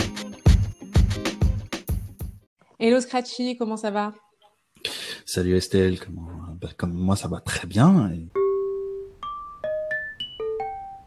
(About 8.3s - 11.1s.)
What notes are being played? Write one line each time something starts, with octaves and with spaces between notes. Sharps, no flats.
G4
D6
D#5
A6
F#7
A4
G5